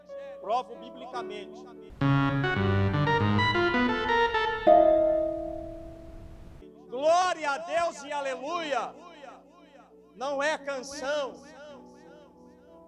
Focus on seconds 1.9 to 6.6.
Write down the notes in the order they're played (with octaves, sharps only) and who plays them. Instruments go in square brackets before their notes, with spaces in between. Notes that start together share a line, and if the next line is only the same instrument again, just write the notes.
[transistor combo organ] C#3
F#4
G2
D3
A#4
G#2
B5
F4
B3
A4
A#4
A4
[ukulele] E4 D#5 F5